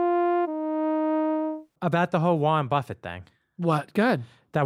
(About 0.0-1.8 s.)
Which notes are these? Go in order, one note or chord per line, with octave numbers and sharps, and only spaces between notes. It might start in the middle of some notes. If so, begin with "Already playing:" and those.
Already playing: F4
D#4